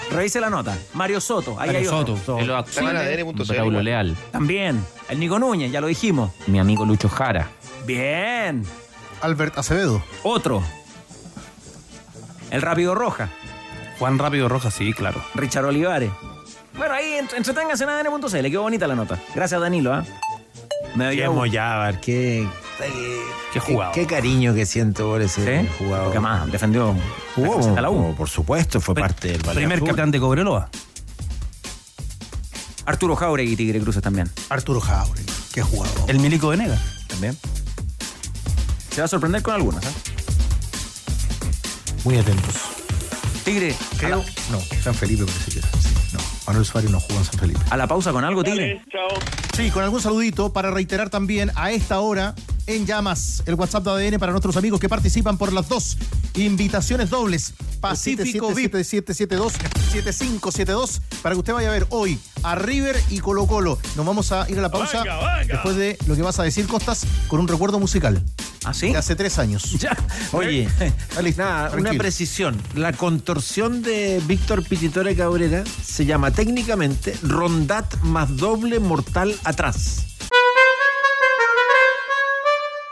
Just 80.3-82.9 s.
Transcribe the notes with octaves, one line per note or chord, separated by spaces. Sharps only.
B4
C5
C#5
C#5
C5
A#4
B4
C#5
C5
C#5
D5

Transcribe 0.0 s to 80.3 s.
Revise la nota. Mario Soto. Ahí Mario hay otro. Soto. Actuales, ADN.cl Raúl. Leal. También. El Nico Núñez, ya lo dijimos. Mi amigo Lucho Jara. Bien. Albert Acevedo. Otro. El Rápido Roja. Juan Rápido Rojas, sí, claro. Richard Olivares. Bueno, ahí ent- entreténganse en ADN.cl. Quedó bonita la nota. Gracias, Danilo. ¿ah? Me Qué Moyávar, qué, Qué jugador. Qué cariño que siento por ese ¿Sí? jugador. Porque más defendió la Jugó, de la U. jugó, por supuesto, fue parte del Valle Primer Azul. capitán de Cobreloa. Arturo Jauregui y Tigre Cruces también. Arturo Jauregui. Qué jugador. El Milico Venegas. También. Se va a sorprender con algunas. ¿eh? Muy atentos. Tigre, Creo. No, San Felipe parece que era. Manuel Suárez no jugó en San Felipe. a la pausa con algo, Tigre. Sí, con algún saludito para reiterar también a esta hora en llamas el WhatsApp de ADN para nuestros amigos que participan por las dos invitaciones dobles. Pacífico VIP 7772 7572 para que usted vaya a ver hoy a River y Colo Colo. Nos vamos a ir a la pausa Venga, venga. después de lo que vas a decir, Costas, con un recuerdo musical. ¿Ah, sí? De hace tres años. Ya. Oye, nada, una precisión. La contorsión de Víctor Pititore Cabrera se llama técnicamente rondat más doble mortal atrás.